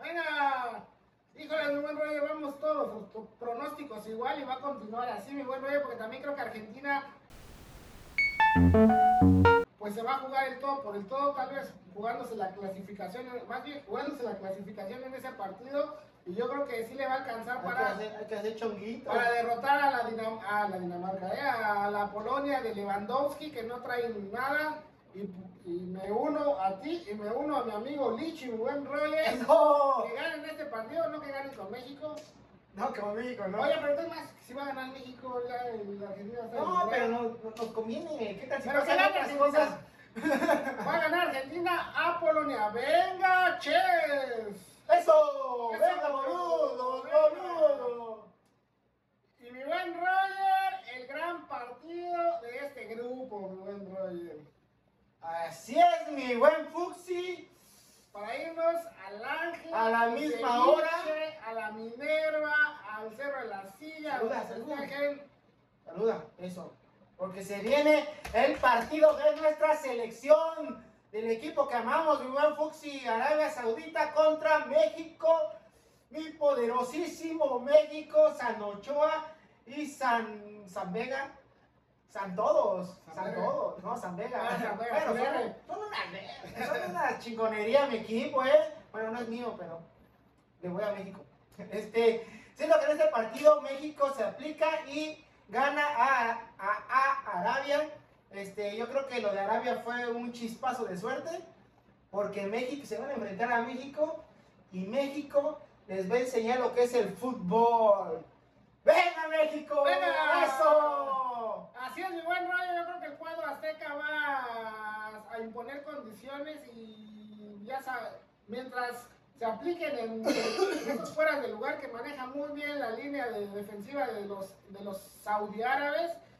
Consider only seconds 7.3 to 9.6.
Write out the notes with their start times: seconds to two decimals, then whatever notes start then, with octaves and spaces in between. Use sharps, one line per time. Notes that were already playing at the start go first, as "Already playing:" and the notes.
8.18 C#7
8.40 A5
8.56 F2
8.74 A3
8.89 F#5
9.22 F#2
9.45 A#4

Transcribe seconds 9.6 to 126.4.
pues se va a jugar el todo por el todo, tal vez jugándose la clasificación, más bien jugándose la clasificación en ese partido, y yo creo que sí le va a alcanzar para, hay que hacer chonguito. para derrotar a la, a la Dinamarca, eh, a la Polonia de Lewandowski, que no trae nada, y, me uno a ti y me uno a mi amigo Lichi, buen Roger, que ganen este partido, no que ganen con México. No, que con México, no. Oye, pero tú más, si va a ganar México, el Argentina está No, pero no, nos conviene. ¿Qué tal si pero pasan otras cosas? Va a ganar Argentina a Polonia. ¡Venga, Ches! ¡Eso! ¡Venga, boludo! ¡Boludo! Y mi buen Roger, el gran partido de este grupo, mi buen Roger. Así es, mi buen Fuxi. Para irnos al Ángel, a la misma hora, a la Minerva, al Cerro de la Silla, saluda, saluda. Saluda, eso. Porque se viene el partido de nuestra selección, del equipo que amamos, mi buen Fuxi, Arabia Saudita contra México, mi poderosísimo México, San Ochoa y San, San Vega. San todos, San, todos, no, San Vega. Ah, San Vega, son, una, una chingonería mi equipo, ¿eh? Bueno, no es mío, pero le voy a México. Este, siendo que en este partido México se aplica y gana a, a, Arabia. Este, yo creo que lo de Arabia fue un chispazo de suerte, porque México se van a enfrentar a México y México les va a enseñar lo que es el fútbol. ¡Venga México! ¡Venga! ¡Eso! Así es, mi buen rollo. Yo creo que el cuadro azteca va a imponer condiciones y ya sabes, mientras se apliquen en, esos fuera de lugar que maneja muy bien la línea de defensiva de los, de los saudí árabes,